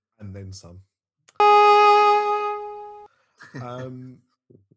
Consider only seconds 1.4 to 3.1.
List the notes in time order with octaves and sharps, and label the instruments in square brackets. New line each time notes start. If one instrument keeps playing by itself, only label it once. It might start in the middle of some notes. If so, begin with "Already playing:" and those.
Already playing: [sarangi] G#4